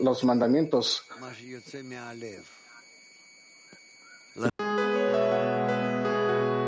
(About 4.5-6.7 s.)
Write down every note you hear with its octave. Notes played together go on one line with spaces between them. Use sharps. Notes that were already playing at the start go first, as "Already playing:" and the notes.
G#3 G#4
B4
B3
C#5
B2
E5
B2 F#5
G#3
B4
B3
B2 G#4
B2 F#4